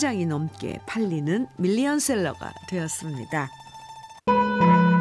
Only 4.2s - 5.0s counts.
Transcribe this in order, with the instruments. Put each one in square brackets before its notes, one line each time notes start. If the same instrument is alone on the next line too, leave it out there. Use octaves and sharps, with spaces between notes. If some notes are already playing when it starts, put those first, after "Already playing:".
[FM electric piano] G#3 [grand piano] B4
[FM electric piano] F3 [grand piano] B4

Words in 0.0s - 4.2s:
장이 넘게 팔리는 밀리언셀러가 되었습니다.